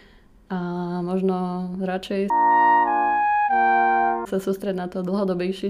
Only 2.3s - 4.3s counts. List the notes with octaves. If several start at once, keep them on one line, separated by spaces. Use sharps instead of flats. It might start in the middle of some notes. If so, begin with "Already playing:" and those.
Already playing: A#3 D4 F4 A#5
G#5
A#3 F4 G5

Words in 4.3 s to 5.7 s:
sa sústreť na to dlhodobejšie